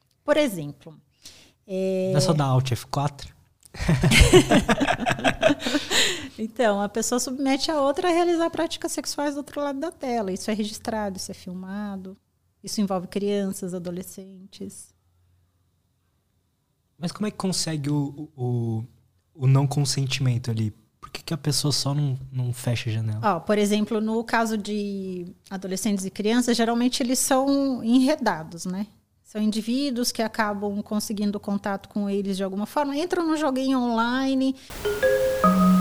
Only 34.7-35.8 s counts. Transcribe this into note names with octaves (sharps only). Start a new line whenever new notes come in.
G#4
C5
F#3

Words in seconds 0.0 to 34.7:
Por exemplo. É... Não é só dar Alt F4? então, a pessoa submete a outra a realizar práticas sexuais do outro lado da tela. Isso é registrado, isso é filmado. Isso envolve crianças, adolescentes. Mas como é que consegue o, o, o não consentimento ali? Por que, que a pessoa só não, não fecha a janela? Ó, por exemplo, no caso de adolescentes e crianças, geralmente eles são enredados, né? São indivíduos que acabam conseguindo contato com eles de alguma forma, entram no joguinho online.